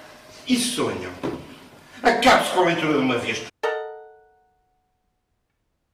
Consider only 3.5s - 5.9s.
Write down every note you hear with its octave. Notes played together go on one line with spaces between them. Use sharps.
A4 A#4 D#5 F#5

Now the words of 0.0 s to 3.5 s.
e sonham. Acabe-se com a leitura de uma vez.